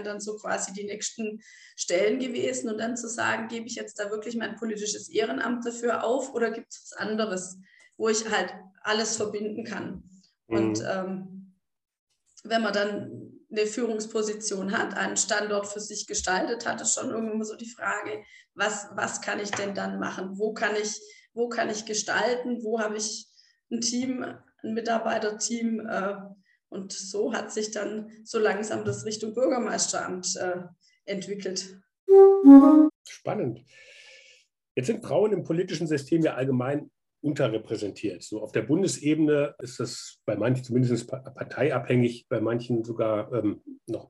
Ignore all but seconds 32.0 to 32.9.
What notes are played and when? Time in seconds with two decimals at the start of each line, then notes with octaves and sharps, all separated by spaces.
32.09 G4
32.44 C#4
32.62 D#4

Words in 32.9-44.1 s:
Spannend. Jetzt sind Frauen im politischen System ja allgemein unterrepräsentiert. So auf der Bundesebene ist das bei manchen zumindest parteiabhängig, bei manchen sogar ähm, noch